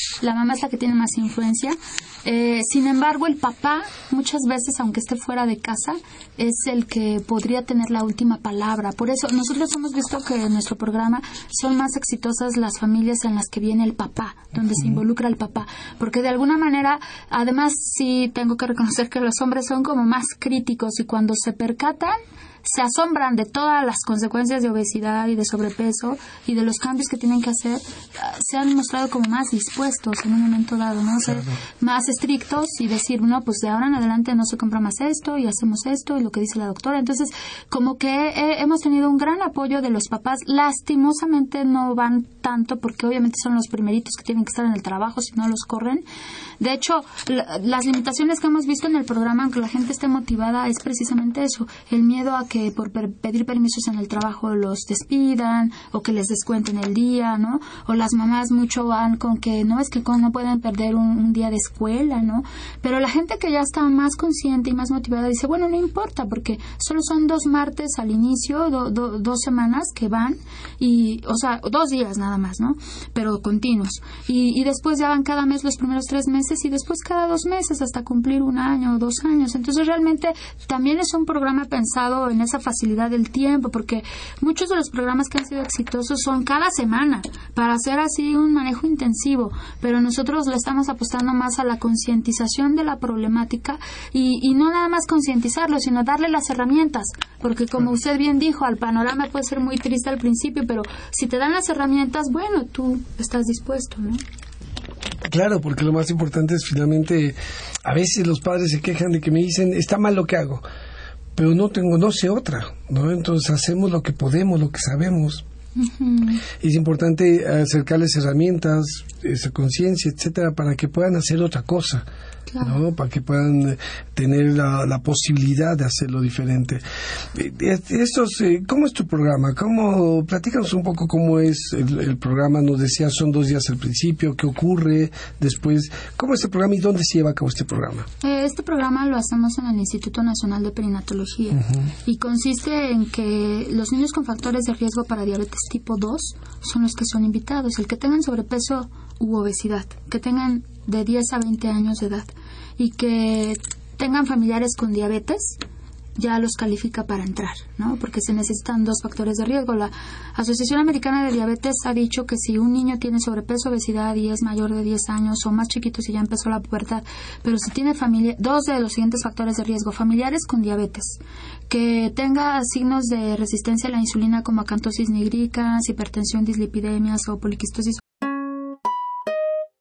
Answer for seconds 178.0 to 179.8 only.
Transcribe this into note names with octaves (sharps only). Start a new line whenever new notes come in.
C#4
B5
D#5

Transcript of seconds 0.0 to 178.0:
la mamá es la que tiene más influencia. Eh, sin embargo, el papá muchas veces, aunque esté fuera de casa, es el que podría tener la última palabra. Por eso nosotros hemos visto que en nuestro programa son más exitosas las familias en las que viene el papá, donde se involucra el papá, porque de alguna manera, además sí tengo que reconocer que los hombres son como más críticos y cuando se percatan se asombran de todas las consecuencias de obesidad y de sobrepeso y de los cambios que tienen que hacer, ah, se han mostrado como más dispuestos en un momento dado, ¿no? Ser más estrictos y decir, no, pues de ahora en adelante no se compra más esto y hacemos esto y lo que dice la doctora. Entonces, como que hemos tenido un gran apoyo de los papás. Lastimosamente no van tanto porque obviamente son los primeritos que tienen que estar en el trabajo, si no los corren. De hecho, las limitaciones que hemos visto en el programa, aunque la gente esté motivada, es precisamente eso, el miedo a que por pedir permisos en el trabajo los despidan o que les descuenten el día, ¿no? O las mamás mucho van con que no es que no pueden perder un, día de escuela, ¿no? Pero la gente que ya está más consciente y más motivada dice, bueno, no importa porque solo son dos martes al inicio, dos semanas que van y, o sea, dos días nada más, ¿no? Pero continuos. Y, y después ya van cada mes los primeros tres meses y después cada dos meses hasta cumplir un año o dos años. Entonces realmente también es un programa pensado en esa facilidad del tiempo, porque muchos de los programas que han sido exitosos son cada semana para hacer así un manejo intensivo, pero nosotros le estamos apostando más a la concientización de la problemática y, y no nada más concientizarlo, sino darle las herramientas, porque como usted bien dijo, al panorama puede ser muy triste al principio, pero si te dan las herramientas, bueno, tú estás dispuesto, ¿no? Claro, porque lo más importante es finalmente, a veces los padres se quejan de que me dicen, está mal lo que hago pero no tengo, no sé otra, ¿no? Entonces hacemos lo que podemos, lo que sabemos. Es importante acercarles herramientas, esa conciencia, etcétera, para que puedan hacer otra cosa. ¿No? Para que puedan tener la, posibilidad de hacerlo diferente. Eh, estos, eh, ¿Cómo es tu programa? ¿Cómo, platícanos un poco cómo es el, programa. Nos decías, son dos días al principio, qué ocurre después. ¿Cómo es el programa y dónde se lleva a cabo este programa? Eh, este programa lo hacemos en el Instituto Nacional de Perinatología y consiste en que los niños con factores de riesgo para diabetes tipo 2 son los que son invitados. El que tengan sobrepeso u obesidad, que tengan de 10 a 20 años de edad y que tengan familiares con diabetes, ya los califica para entrar, ¿no? Porque se necesitan dos factores de riesgo. La Asociación Americana de Diabetes ha dicho que si un niño tiene sobrepeso, obesidad y es mayor de 10 años o más chiquito si ya empezó la pubertad, pero si tiene familia, dos de los siguientes factores de riesgo, familiares con diabetes, que tenga signos de resistencia a la insulina como acantosis nigricans, hipertensión, dislipidemias o poliquistosis